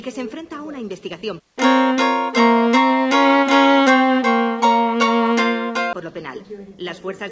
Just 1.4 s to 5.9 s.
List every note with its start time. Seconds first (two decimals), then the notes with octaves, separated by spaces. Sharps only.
1.59 C4 F4 A#4 C#5
1.98 F4 A#4 C#5
2.35 A#3 C5 E5 A#5 C#6
2.73 C4 C5 E5 A#5 C#6
3.11 C#4 F4 A#4 C#5
3.48 C#4 F4 A#4 C#5
3.86 C4 C5 G5 C#6
4.24 A#3 C5 G5 C#6
4.62 A#3 C#5 F5 A#5 C#6
5.00 C#5 F5 A#5 C#6
5.37 F4 C5 F5
5.75 F4 C5 F5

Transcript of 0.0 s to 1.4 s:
que se enfrenta a una investigación